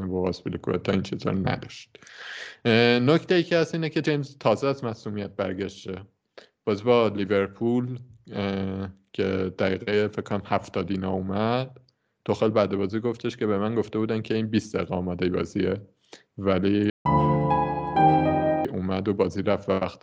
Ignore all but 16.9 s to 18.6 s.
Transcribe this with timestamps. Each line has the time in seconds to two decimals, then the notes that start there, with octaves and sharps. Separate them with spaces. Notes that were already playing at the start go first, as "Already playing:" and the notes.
17.05 D2 D3 F3 B5
17.50 G#5
17.95 F2 D#3 G3 G5
18.25 D#5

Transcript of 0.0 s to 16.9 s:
و آسپیلیکوتا این چیزا نداشت. نکته ای که هست اینه که جیمز تازه از مسئولیت برگشته. باز با لیورپول که دقیقه فکر کنم هفتاد اینا اومد. توخل بعد بازی گفتش که به من گفته بودن که این 20 دقیقه آماده بازیه. ولی